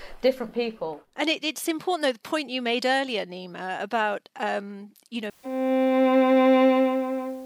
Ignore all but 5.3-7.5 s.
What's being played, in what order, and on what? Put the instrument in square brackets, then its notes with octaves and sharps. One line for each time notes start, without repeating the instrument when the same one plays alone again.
[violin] C4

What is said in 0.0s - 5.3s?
different people? And it, it's important, though, the point you made earlier, Nima, about um, you know